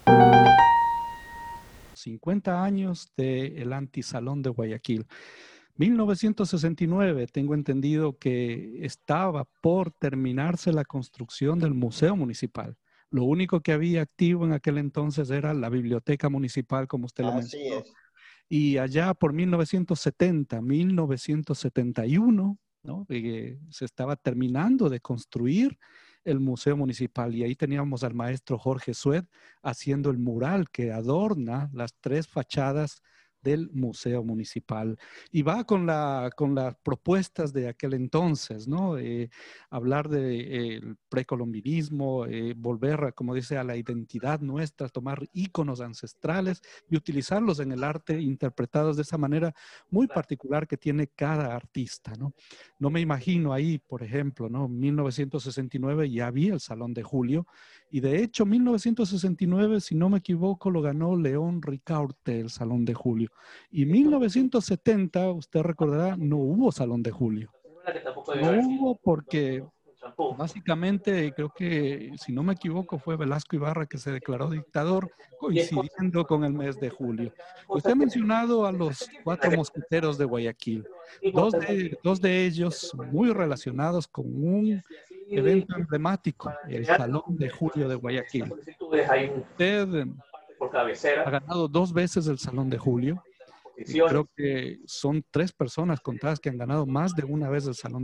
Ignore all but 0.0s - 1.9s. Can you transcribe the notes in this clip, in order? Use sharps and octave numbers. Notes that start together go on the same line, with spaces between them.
B2 G3 A#3 G5
F#5
G5
G5
A#5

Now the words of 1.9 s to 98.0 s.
50 años del antisalón de Guayaquil. 1969, tengo entendido que estaba por terminarse la construcción del Museo Municipal. Lo único que había activo en aquel entonces era la biblioteca municipal, como usted lo mencionó. Y allá por 1970, 1971, ¿no? Eh, se estaba terminando de construir el Museo Municipal y ahí teníamos al maestro Jorge Sued haciendo el mural que adorna las tres fachadas del Museo Municipal. Y va con, la, con las propuestas de aquel entonces, ¿no? Eh, hablar del de, eh, precolombinismo, eh, volver, como dice, a la identidad nuestra, tomar íconos ancestrales y utilizarlos en el arte interpretados de esa manera muy particular que tiene cada artista, ¿no? No me imagino ahí, por ejemplo, ¿no? 1969 ya había el Salón de Julio y de hecho, 1969, si no me equivoco, lo ganó León Ricaurte, el Salón de Julio. Y 1970, usted recordará, no hubo Salón de Julio. No hubo porque básicamente creo que, si no me equivoco, fue Velasco Ibarra que se declaró dictador coincidiendo con el mes de julio. Usted ha mencionado a los cuatro mosqueteros de Guayaquil, dos de, dos de ellos muy relacionados con un evento emblemático, el Salón de Julio de Guayaquil. Usted ha ganado dos veces el Salón de Julio. Creo que son tres personas contadas que han ganado más de una vez el Salón